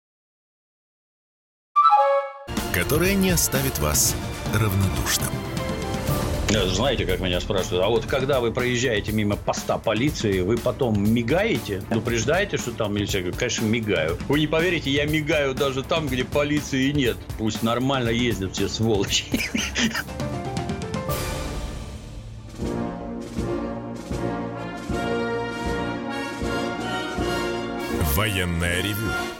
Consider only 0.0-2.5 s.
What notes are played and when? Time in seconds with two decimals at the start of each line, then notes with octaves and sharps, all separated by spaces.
1.76 D6
1.83 E6
1.90 G#5
1.98 C#5